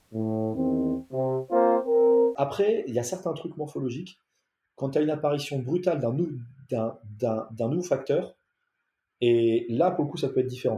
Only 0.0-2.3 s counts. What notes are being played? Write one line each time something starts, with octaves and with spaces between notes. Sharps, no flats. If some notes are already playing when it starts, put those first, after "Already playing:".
A2
E2 D#3 C4
C3
A#3 C4 F4 C5
C4 A#4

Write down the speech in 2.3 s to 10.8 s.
Après, il y a certains trucs morphologiques. Quand tu as une apparition brutale d'un nou- d'un, d'un, d'un nouveau facteur, et là, pour le coup, ça peut être différent.